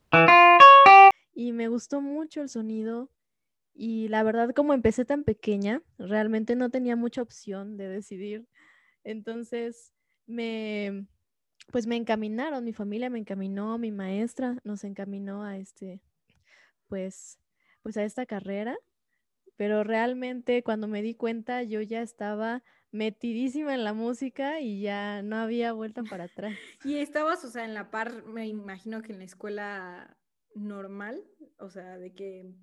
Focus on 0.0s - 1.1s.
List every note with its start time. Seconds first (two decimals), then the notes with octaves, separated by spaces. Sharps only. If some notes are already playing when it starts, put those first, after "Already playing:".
0.13 E3
0.28 F4
0.60 C#5
0.86 G4